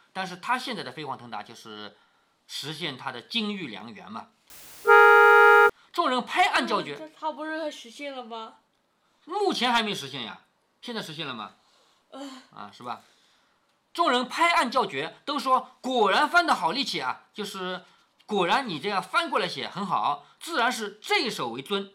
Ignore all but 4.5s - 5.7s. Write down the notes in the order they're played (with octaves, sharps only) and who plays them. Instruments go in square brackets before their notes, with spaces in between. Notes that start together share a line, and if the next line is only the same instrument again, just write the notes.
[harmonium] G#4 A#4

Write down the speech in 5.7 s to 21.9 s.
众人拍案叫绝，他不是实现了吗？目前还没实现呀，现在实现了吗？啊，是吧？众人拍案叫绝，都说果然翻的好力气啊，就是。果然，你这样翻过来写很好，自然是这首为尊。